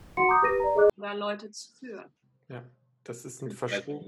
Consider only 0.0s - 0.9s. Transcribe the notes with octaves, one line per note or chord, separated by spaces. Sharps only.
F#4 F#5 C6 C#7
A#5 D6 D#6 G6
G4 B4 A#6 D#7
D5 A#5
G#4 A4 D#5 D6 F#6